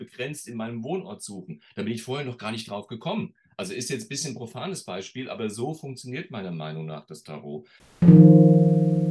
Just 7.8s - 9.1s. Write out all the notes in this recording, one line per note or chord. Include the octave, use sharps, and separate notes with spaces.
F3
D#3